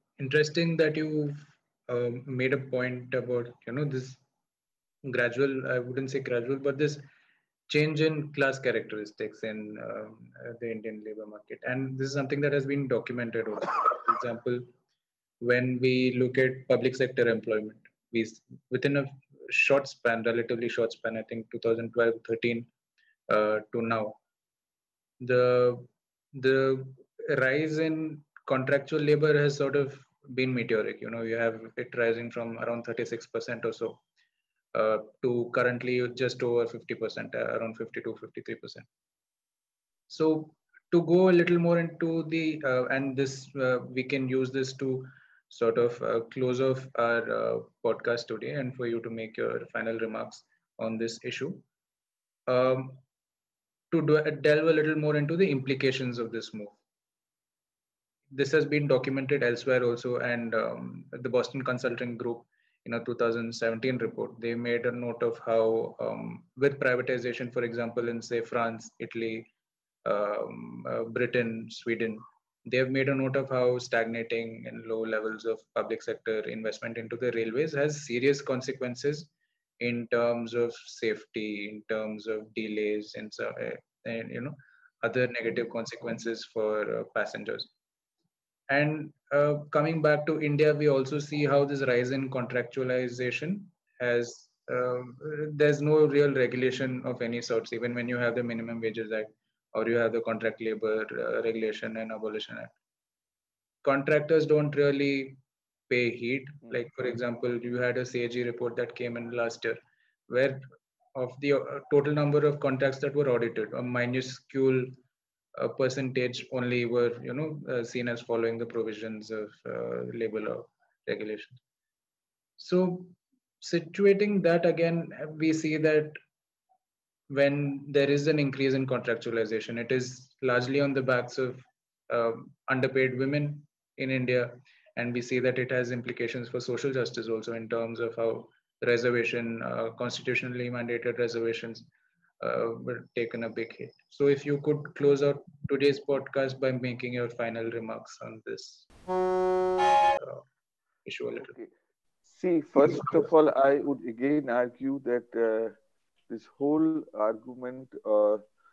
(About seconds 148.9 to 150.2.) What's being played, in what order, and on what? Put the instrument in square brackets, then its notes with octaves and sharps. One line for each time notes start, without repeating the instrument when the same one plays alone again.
[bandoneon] F#3
[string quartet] F4 C#5 D#5 [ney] G#5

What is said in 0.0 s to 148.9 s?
interesting that you um, made a point about you know this gradual i wouldn't say gradual but this change in class characteristics in um, uh, the indian labor market and this is something that has been documented also for example when we look at public sector employment we within a short span relatively short span i think 2012 13 uh, to now the the rise in contractual labor has sort of been meteoric. You know, you have it rising from around 36% or so uh, to currently just over 50%, uh, around 52, 53%. So to go a little more into the, uh, and this, uh, we can use this to sort of uh, close off our podcast today and for you to make your final remarks on this issue. Um, to do, delve a little more into the implications of this move this has been documented elsewhere also and um, the boston consulting group in a 2017 report they made a note of how um, with privatization for example in say france italy um, uh, britain sweden they have made a note of how stagnating and low levels of public sector investment into the railways has serious consequences in terms of safety in terms of delays and so uh, and you know other negative consequences for uh, passengers and uh, coming back to India, we also see how this rise in contractualization has, uh, there's no real regulation of any sorts, even when you have the Minimum Wages Act or you have the Contract Labor uh, Regulation and Abolition Act. Contractors don't really pay heed. Like, for example, you had a CAG report that came in last year, where of the uh, total number of contracts that were audited, a minuscule a percentage only were you know uh, seen as following the provisions of uh, labor law so situating that again we see that when there is an increase in contractualization it is largely on the backs of uh, underpaid women in india and we see that it has implications for social justice also in terms of how reservation, uh, constitutionally mandated reservations uh, taken a big hit. So if you could close out today's podcast by making your final remarks on this